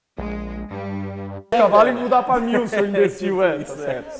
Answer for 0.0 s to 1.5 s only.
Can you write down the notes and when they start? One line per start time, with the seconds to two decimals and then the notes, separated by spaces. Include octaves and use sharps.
0.18 A#1 G#3
0.71 G2 G3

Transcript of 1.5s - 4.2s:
é, cavalos e velho? mudar pra mil, seu imbecil, é. Tá certo.